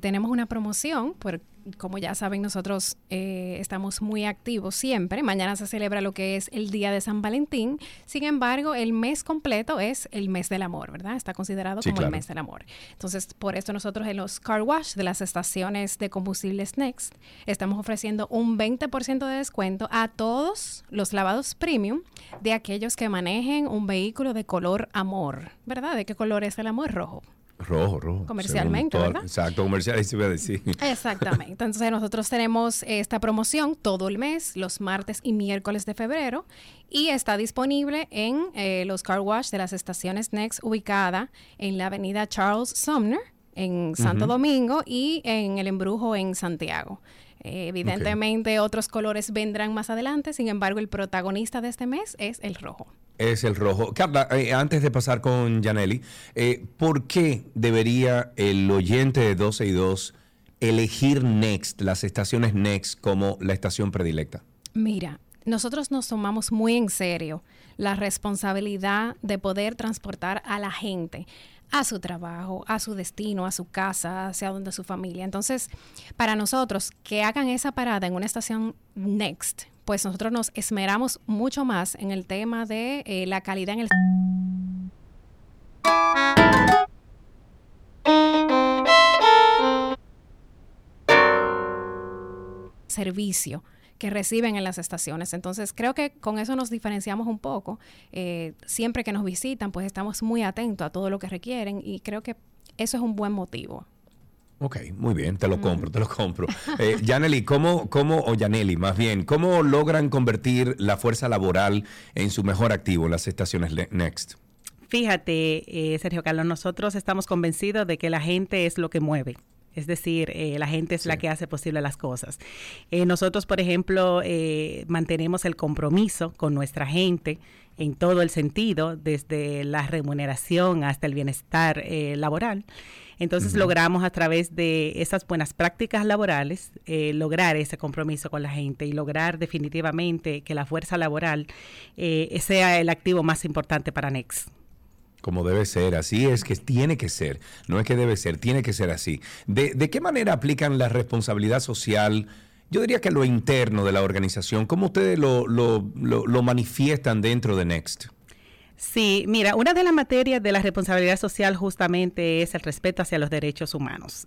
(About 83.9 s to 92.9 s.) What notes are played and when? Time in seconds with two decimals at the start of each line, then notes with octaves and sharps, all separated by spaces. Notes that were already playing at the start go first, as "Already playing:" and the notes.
83.91 F#3
85.85 E4 G#5 D6
86.15 C#4
86.37 B1 E2 G#2 E4 A#4 A5
86.53 B4 C5
86.68 G#4 F#5
88.05 D#4
88.49 C4
88.87 E5 C6
89.21 A4 A#4
89.60 C4
91.09 G2 C3 F#3 C4 A#4 D5